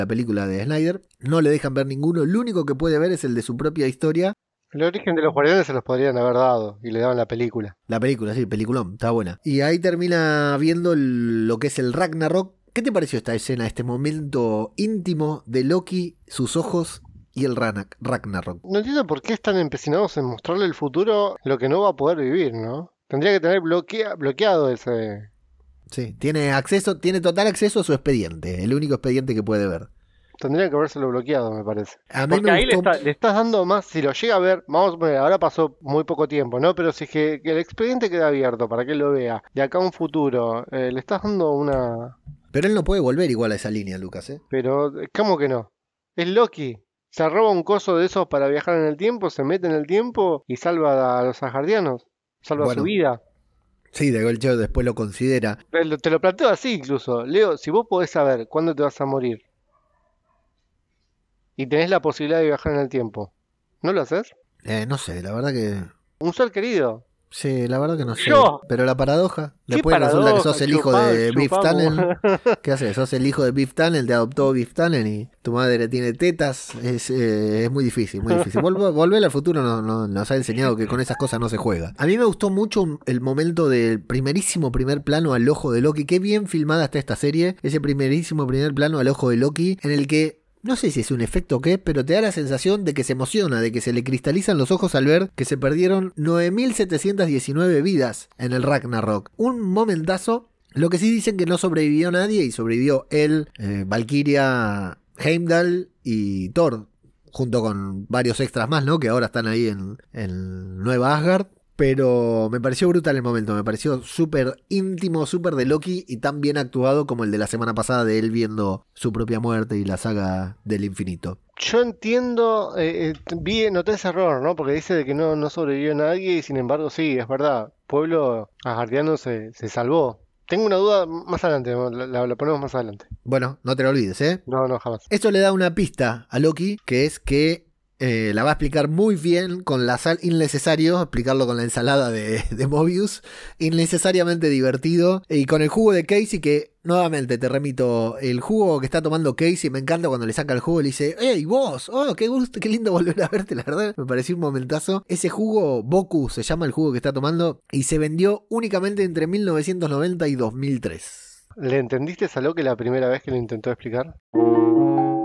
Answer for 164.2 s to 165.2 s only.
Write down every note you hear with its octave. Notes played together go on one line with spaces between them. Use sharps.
A#2 E4
E4
C#3 E4
G5